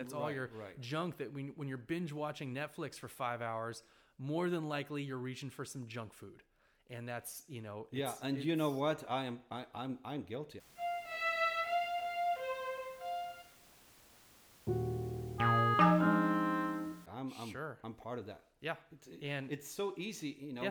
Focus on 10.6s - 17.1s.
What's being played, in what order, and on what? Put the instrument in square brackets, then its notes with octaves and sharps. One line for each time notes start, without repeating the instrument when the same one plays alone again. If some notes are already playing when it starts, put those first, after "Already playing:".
[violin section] F5
E5
F5
F5
C5
F5
[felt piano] D#1 F#4
[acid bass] A#2 [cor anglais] G#4
[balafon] F3 G#5 [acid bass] D#4 [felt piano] E6 G#6
[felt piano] G#3 D4 F6 [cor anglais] C4